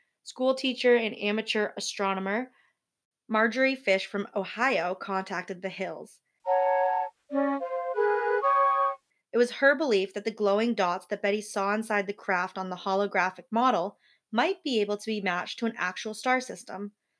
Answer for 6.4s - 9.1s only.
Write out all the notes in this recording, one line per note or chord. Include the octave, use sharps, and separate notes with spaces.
C#5 F#5 A5 A#5
C#4 D5
C5 F5
G#4 A#4 B4 F#6
C#5 G5 C#6 D#6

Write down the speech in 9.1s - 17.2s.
It was her belief that the glowing dots that Betty saw inside the craft on the holographic model might be able to be matched to an actual star system.